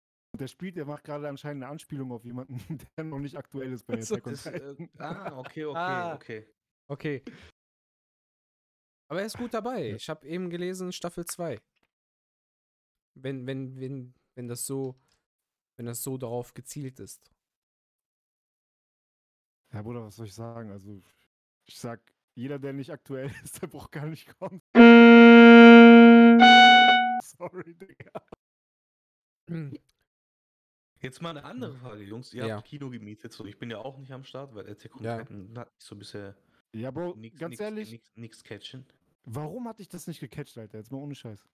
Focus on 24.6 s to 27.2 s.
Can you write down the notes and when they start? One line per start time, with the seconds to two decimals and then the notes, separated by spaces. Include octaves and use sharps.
24.76 A#3
26.40 F#5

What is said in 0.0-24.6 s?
Und der spielt, der macht gerade anscheinend eine Anspielung auf jemanden, der noch nicht aktuell ist bei Also, Attack on äh, Titan. ah, okay, okay, Ah. okay. Okay. Aber er ist gut dabei. Ich habe eben gelesen, Staffel 2. Wenn, wenn, wenn, wenn das so, wenn das so darauf gezielt ist. Ja, Bruder, was soll ich sagen? Also, ich sag, jeder, der nicht aktuell ist, der braucht gar nicht kommen.